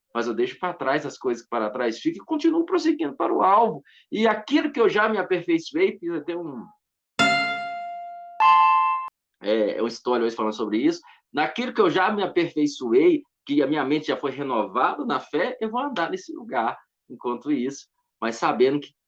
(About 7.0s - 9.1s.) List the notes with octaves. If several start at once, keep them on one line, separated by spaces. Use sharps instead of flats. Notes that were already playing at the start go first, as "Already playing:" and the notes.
F5
A5 C6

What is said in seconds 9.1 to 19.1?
é, uma história hoje falando sobre isso, naquilo que eu já me aperfeiçoei, que a minha mente já foi renovada na fé, eu vou andar nesse lugar enquanto isso, mas sabendo que